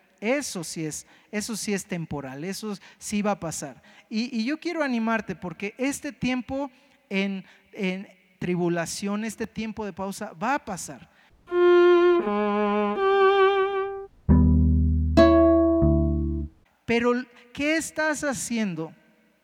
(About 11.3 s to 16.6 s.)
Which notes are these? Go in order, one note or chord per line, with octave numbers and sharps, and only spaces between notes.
F4
G#3
G4
D#2 G3 B3
E4 C#5
D2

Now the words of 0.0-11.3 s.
eso sí es, eso sí es temporal, eso sí va a pasar. Y, yo quiero animarte porque este tiempo en tribulación, este tiempo de pausa, va a pasar.